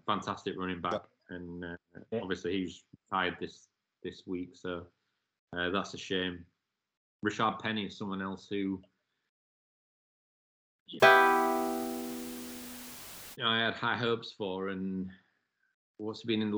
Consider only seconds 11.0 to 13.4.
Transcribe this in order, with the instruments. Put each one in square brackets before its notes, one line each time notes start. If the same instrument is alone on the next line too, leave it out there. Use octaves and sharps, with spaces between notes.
[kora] B3 E4 G4 B4